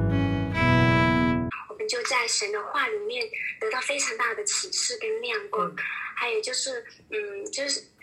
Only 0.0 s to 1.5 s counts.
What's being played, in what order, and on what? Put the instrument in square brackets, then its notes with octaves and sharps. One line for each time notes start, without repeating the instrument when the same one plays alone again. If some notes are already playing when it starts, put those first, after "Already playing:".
Already playing: [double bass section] G#1 F#2 E3
[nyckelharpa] C#4
[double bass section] F#1 E2 B2 B3 [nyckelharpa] E4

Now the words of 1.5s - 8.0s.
我们就在神的话里面得到非常大的启示跟亮光。还有就是，嗯，就是。